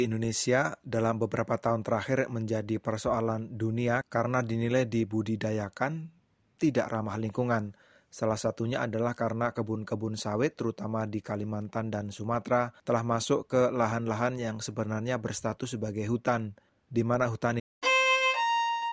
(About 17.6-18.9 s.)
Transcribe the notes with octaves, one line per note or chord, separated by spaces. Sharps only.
C5
A#5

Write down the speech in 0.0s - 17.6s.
Indonesia dalam beberapa tahun terakhir menjadi persoalan dunia karena dinilai dibudidayakan tidak ramah lingkungan. Salah satunya adalah karena kebun-kebun sawit terutama di Kalimantan dan Sumatera telah masuk ke lahan-lahan yang sebenarnya berstatus sebagai hutan di mana hutan